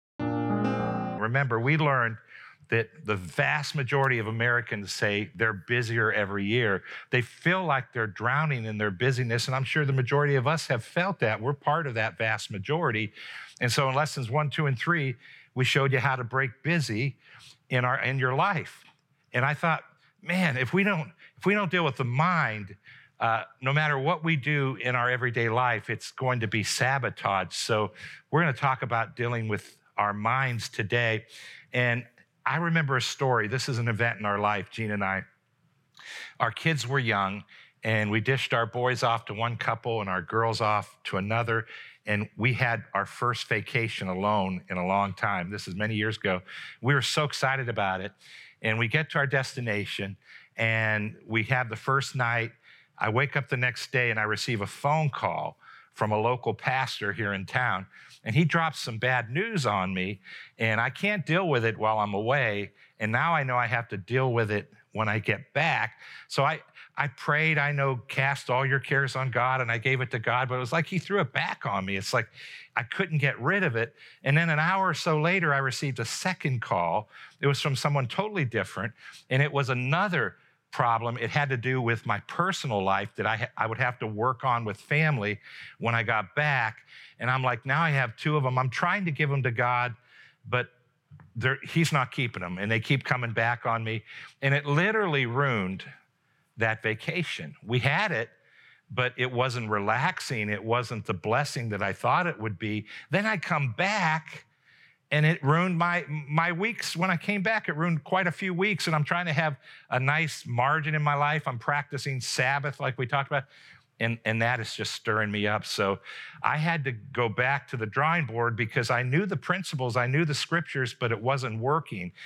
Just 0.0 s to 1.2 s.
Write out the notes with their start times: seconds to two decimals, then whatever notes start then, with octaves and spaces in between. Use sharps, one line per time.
0.19 A#2 D4
0.50 G#3
0.64 C4
0.79 A#1